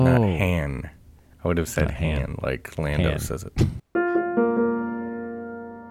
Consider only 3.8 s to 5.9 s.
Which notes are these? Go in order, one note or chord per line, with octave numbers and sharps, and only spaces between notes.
F4
F4
A#3
A#3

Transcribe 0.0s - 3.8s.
not Han. I would have said Han. Han, like Lando Han. says it.